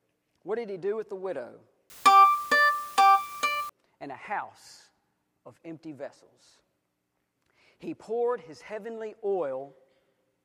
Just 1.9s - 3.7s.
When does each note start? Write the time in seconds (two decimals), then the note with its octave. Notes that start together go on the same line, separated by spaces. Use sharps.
2.06 G4 D6
2.51 D5
2.98 G4 D6
3.43 D5